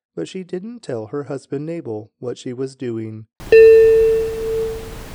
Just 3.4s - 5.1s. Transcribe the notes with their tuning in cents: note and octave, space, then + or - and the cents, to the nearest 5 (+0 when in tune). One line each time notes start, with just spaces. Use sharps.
A4 +30